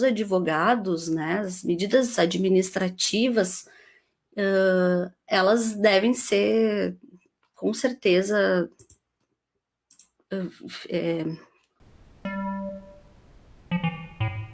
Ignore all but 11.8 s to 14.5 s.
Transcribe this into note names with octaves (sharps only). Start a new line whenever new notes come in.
G3
F3
E3
A2